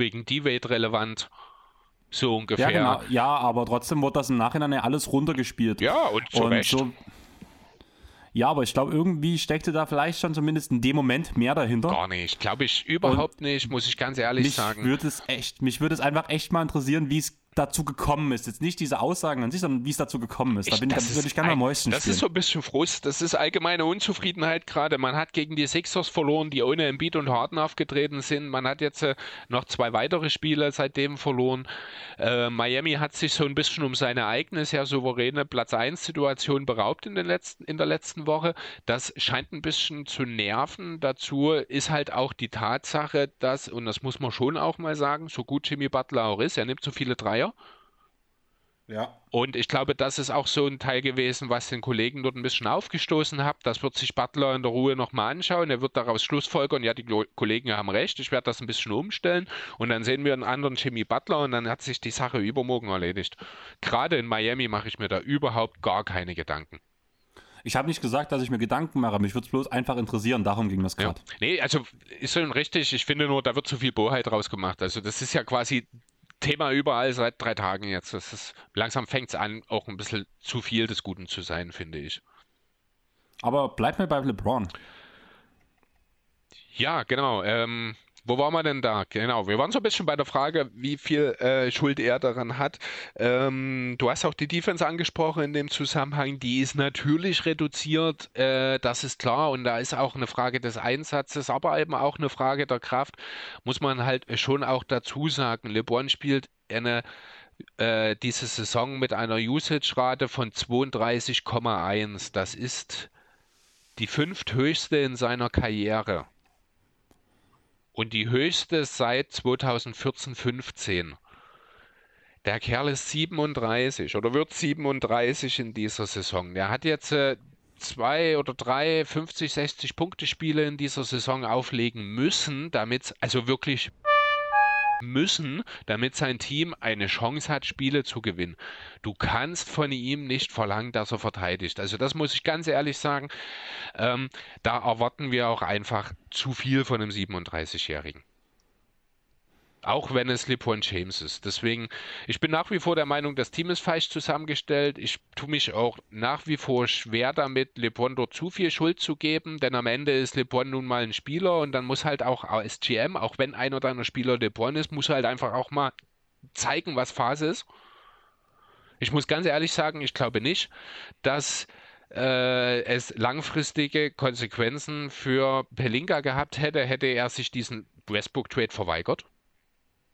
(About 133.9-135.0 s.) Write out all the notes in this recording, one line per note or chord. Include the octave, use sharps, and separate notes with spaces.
D5
G#5